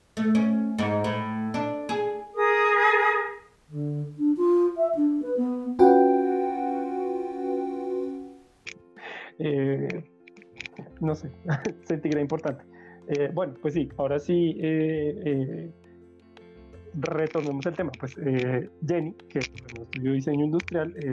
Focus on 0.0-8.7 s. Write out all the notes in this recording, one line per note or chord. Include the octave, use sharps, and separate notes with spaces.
A3
C#4
G#2
A2
D4
G#4
G#4 A#4 D#6
D3
D4
F4
E5
D4
B4
B3
C#4 F4 F#4 B4 F#5 G5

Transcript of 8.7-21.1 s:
eh, no sé, sentí que era importante. Eh, bueno, pues sí, ahora sí eh, retomemos el tema. Pues Jenny, que estudió diseño industrial,